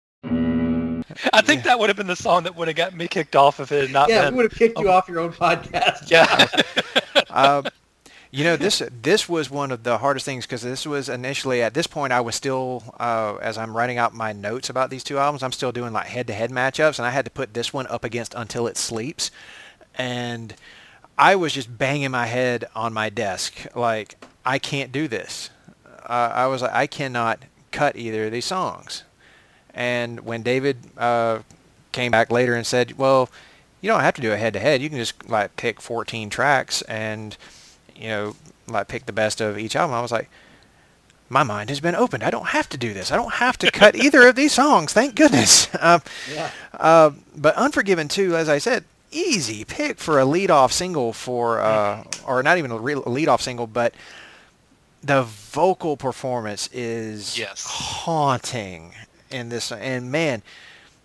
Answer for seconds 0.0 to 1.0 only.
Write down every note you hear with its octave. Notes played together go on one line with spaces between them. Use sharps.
E2 A#2